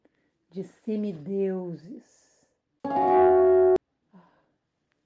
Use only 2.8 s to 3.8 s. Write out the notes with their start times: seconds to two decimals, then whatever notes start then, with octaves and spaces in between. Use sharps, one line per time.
2.84 C#4
2.90 F5
2.96 F#4
3.02 E5
3.08 F#4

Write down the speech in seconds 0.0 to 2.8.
de semideuses.